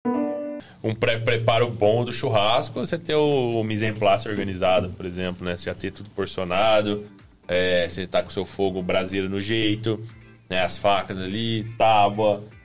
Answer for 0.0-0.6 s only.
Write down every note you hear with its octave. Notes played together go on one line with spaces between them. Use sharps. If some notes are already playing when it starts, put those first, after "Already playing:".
B3
D4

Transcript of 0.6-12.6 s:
um pré-preparo bom do churrasco, você ter o, o mise en place organizado, por exemplo, né? Você já ter tudo porcionado, é, você tá com seu fogo braseiro no jeito, né? As facas ali, tábua,